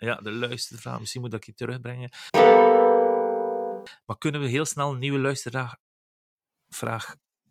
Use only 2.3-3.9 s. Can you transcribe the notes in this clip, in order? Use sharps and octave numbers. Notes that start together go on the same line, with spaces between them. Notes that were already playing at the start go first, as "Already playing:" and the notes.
G3 A#3 B3 A4 B4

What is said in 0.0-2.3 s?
Ja, de luistervragen. Misschien moet ik keer terugbrengen.